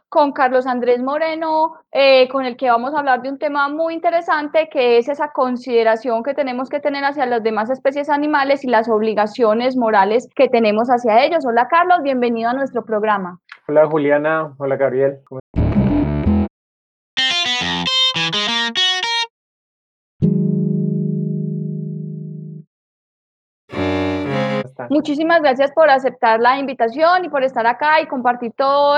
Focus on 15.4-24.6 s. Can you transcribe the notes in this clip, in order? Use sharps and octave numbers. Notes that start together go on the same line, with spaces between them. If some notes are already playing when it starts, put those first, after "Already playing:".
D1 D#2 A2
C#2 C3 G3 G#3
F1 D4
D2
E2 G#3
C4
F4
B3
F2
C5
E3
G#3
A#3
F#4
A#4
D#3 F#3 G#3
F#2 D4
C#3 G#3 C4